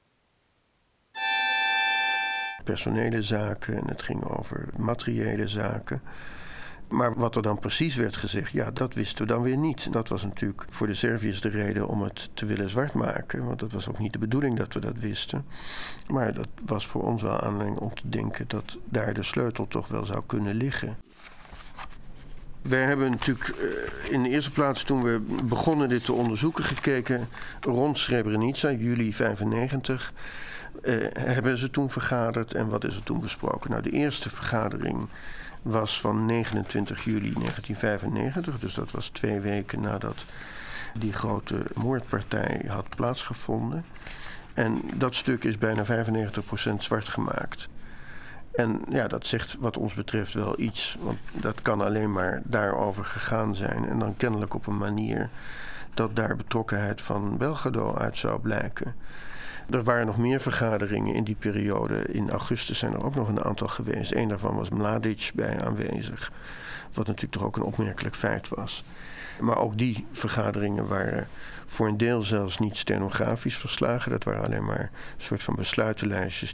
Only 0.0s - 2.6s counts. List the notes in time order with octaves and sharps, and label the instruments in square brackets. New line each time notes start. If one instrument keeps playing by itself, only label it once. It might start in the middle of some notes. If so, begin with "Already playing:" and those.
[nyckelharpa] G5 A5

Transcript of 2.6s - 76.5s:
personele zaken en het ging over materiële zaken. Maar wat er dan precies werd gezegd, ja, dat wisten we dan weer niet. Dat was natuurlijk voor de Serviërs de reden om het te willen zwart maken. Want dat was ook niet de bedoeling dat we dat wisten. Maar dat was voor ons wel aanleiding om te denken dat daar de sleutel toch wel zou kunnen liggen. Wij hebben natuurlijk eh, in de eerste plaats toen we begonnen dit te onderzoeken gekeken rond Srebrenica, juli 95. Uh, eh, hebben ze toen vergaderd en wat is er toen besproken? Nou, de eerste vergadering was van 29 juli 1995. Dus dat was twee weken nadat die grote moordpartij had plaatsgevonden. En dat stuk is bijna 95% zwart gemaakt. En ja, dat zegt wat ons betreft wel iets. Want dat kan alleen maar daarover gegaan zijn. En dan kennelijk op een manier dat daar betrokkenheid van Belgrado uit zou blijken. Er waren nog meer vergaderingen in die periode. In augustus zijn er ook nog een aantal geweest. Een daarvan was Mladic bij aanwezig. Wat natuurlijk toch ook een opmerkelijk feit was. Maar ook die vergaderingen waren voor een deel zelfs niet stenografisch verslagen. Dat waren alleen maar een soort van besluitenlijstjes